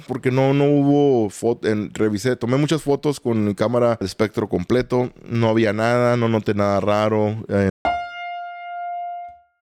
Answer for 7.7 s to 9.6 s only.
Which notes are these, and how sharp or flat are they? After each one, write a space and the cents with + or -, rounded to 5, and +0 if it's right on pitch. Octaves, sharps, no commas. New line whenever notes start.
F5 +5